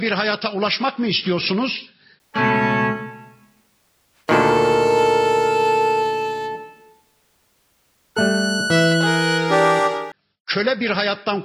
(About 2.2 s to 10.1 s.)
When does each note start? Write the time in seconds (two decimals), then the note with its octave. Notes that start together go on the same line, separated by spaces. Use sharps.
2.36 C#2 B2 A3 C#4 A4 A5
4.29 D2 A#2 D#3 A4 A#4
8.16 G3 A3 A4 F#6
8.70 E3 E5
9.02 G#4 A#4
9.50 D4 G4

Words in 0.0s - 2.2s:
bir hayata ulaşmak mı istiyorsunuz?